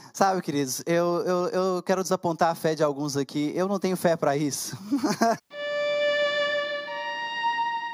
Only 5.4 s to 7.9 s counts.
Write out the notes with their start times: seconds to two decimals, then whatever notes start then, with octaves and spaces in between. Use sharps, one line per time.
5.56 D5
6.92 A#5